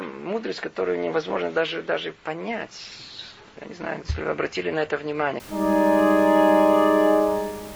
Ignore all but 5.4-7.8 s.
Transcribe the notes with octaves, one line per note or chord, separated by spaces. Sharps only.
G3 G#3 D#4 G#4 D5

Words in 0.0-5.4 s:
мудрость, которую невозможно даже, даже понять. Я не знаю, если вы обратили на это внимание,